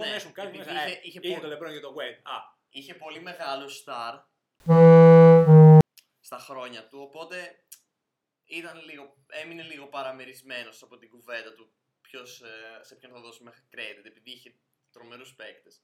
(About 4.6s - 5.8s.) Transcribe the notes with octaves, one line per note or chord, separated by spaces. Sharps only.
E3
D#3